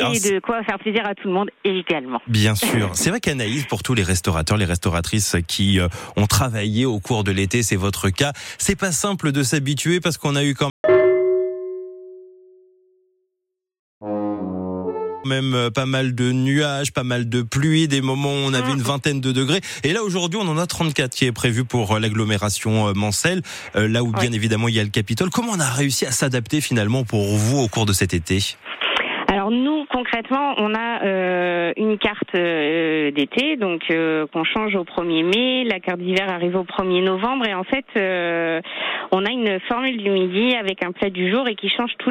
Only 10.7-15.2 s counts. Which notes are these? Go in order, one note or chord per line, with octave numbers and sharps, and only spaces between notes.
F#4 D#5
G#2
F#2
A4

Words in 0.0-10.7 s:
Et de quoi faire plaisir à tout le monde également. Bien sûr. C'est vrai qu'Anaïs, pour tous les restaurateurs, les restauratrices qui euh, ont travaillé au cours de l'été, c'est votre cas, c'est pas simple de s'habituer parce qu'on a eu quand